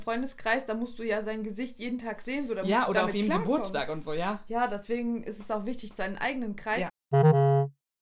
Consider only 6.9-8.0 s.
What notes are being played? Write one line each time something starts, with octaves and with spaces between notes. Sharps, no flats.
C#3
D#3
C#3